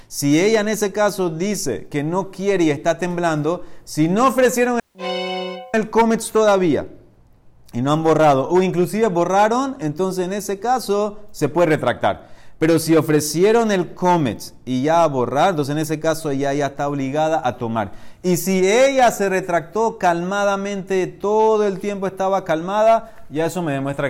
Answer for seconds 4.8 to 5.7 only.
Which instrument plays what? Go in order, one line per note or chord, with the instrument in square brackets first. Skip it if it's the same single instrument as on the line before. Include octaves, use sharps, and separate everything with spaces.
[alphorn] F#3 [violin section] C5 F#5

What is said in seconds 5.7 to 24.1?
el comets todavía y no han borrado, o inclusive borraron, entonces en ese caso se puede retractar. Pero si ofrecieron el comets y ya a borrar, entonces en ese caso ella ya está obligada a tomar. Y si ella se retractó calmadamente, todo el tiempo estaba calmada, ya eso me demuestra